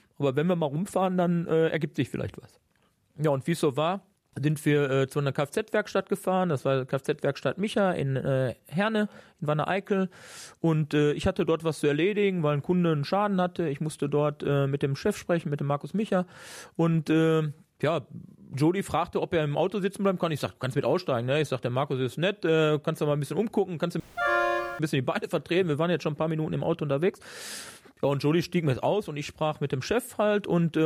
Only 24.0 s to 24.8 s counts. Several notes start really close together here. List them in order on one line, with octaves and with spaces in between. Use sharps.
F5 D5 C#5 F4